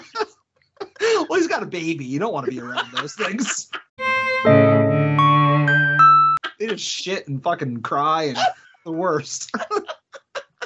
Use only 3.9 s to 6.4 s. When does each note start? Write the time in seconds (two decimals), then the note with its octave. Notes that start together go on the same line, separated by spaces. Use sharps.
4.01 C5
4.45 A2 C#3 A4 D#5
4.89 D3
5.19 C#6
5.68 G6
5.99 E6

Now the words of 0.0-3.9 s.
well, he's got a baby. You don't want to be around those things.